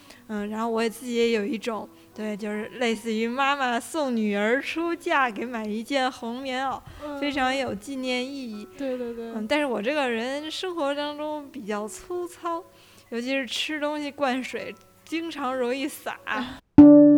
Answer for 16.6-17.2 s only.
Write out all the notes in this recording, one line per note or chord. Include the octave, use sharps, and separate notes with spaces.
D4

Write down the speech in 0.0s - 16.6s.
嗯，然后我也自己也有一种，对，就是类似于妈妈送女儿出嫁给买一件红棉袄，非常有纪念意义。对对对。嗯，但是我这个人生活当中比较粗糙，尤其是吃东西灌水，经常容易洒，